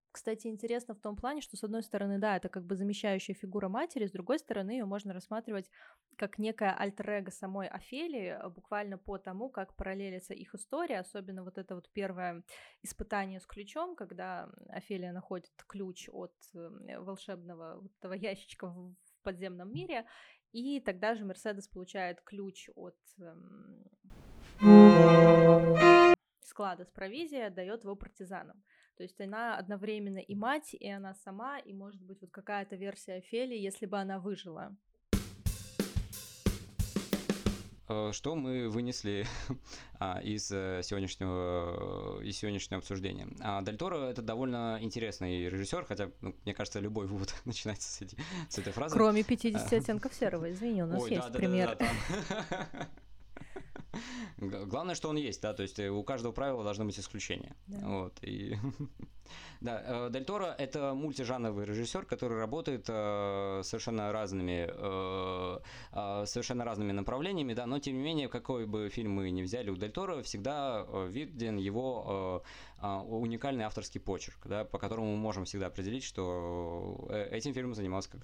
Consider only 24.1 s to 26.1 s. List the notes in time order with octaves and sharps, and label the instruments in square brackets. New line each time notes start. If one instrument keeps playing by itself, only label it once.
[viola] F3 C5 [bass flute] G#3
[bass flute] E3
[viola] F4 D#5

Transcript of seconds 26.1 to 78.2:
склада с провизией, отдает его партизанам. То есть она одновременно и мать, и она сама, и может быть вот какая-то версия Офелии, если бы она выжила. Э, что мы вынесли а, из э, сегодняшнего, из сегодняшнего обсуждения? А, Дель Торо— это довольно интересный режиссер, хотя, ну, мне кажется, любой вывод начинается с, эти, с этой фразы. Кроме 50 оттенков серого, извини, у нас Ой, есть да, пример. Да, да, да, Главное, что он есть, да, то есть э, у каждого правила должны быть исключения. Да. Вот, и... да, э, Дель Торо– это мультижанровый режиссер, который работает э, совершенно разными, э, совершенно разными направлениями, да, но тем не менее, какой бы фильм мы ни взяли у Дель Торо, всегда виден его уникальный авторский почерк, да, по которому мы можем всегда определить, что этим фильмом занимался как